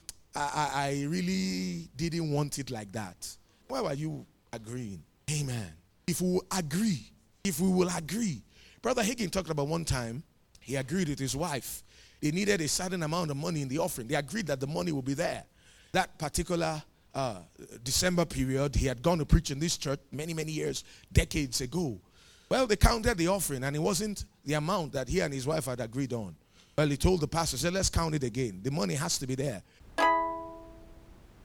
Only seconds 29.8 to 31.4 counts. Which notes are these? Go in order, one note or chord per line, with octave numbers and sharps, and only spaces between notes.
E4 G#4 B5